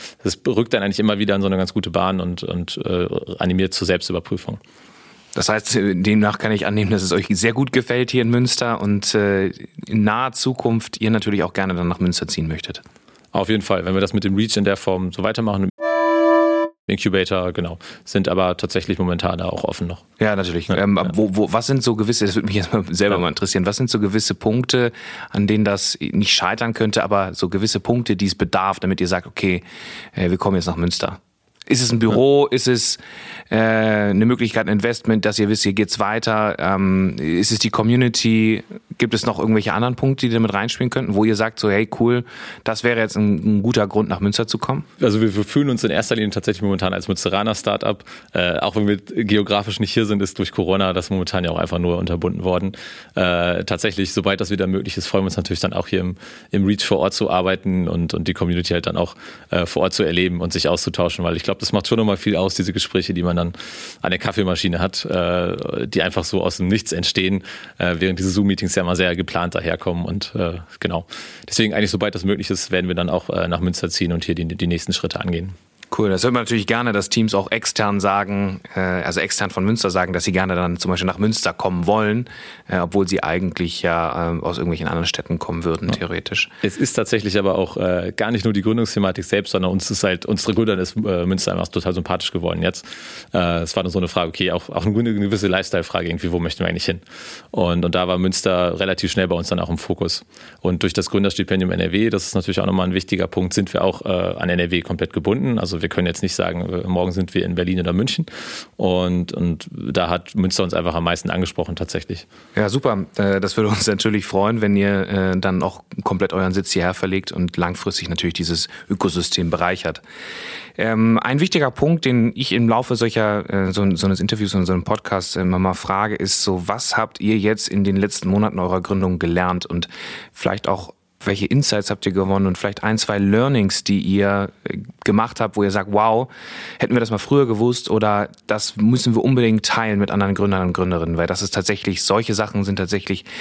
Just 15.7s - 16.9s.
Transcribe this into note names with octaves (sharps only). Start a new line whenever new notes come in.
E4 D5